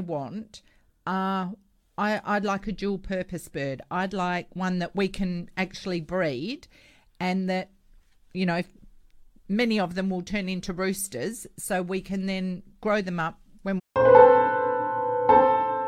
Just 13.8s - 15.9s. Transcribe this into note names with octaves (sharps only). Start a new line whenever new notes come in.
C5
B4
A4 C5
A4 C5